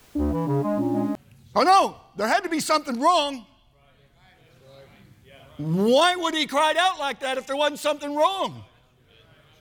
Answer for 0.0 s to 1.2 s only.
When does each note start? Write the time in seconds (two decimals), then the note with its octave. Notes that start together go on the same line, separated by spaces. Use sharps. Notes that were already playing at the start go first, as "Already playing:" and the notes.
0.15 D2 D4
0.32 E3
0.47 C#3 D4
0.62 G#3
0.77 A#2 C#4
0.92 G#3